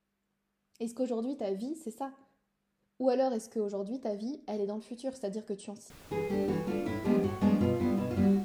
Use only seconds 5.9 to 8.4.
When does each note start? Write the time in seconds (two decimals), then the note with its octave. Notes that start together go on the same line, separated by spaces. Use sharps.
6.11 E3 G#4
6.30 A3 D4 G4
6.48 E3 F#4
6.67 A3 D4 F4
6.86 A2 E4
7.04 F3 G#3 B3 D4 G4
7.23 A2 F#4
7.41 F3 G#3 B3 D4
7.61 B2 F4
7.80 G3 B3 E4
7.97 B2 E4
8.11 F4
8.16 G3 B3 E4
8.23 F#4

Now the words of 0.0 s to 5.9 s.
Est-ce qu'aujourd'hui ta vie, c'est ça? Ou alors est-ce qu'aujourd'hui ta vie, elle est dans le futur, c'est-à-dire que tu,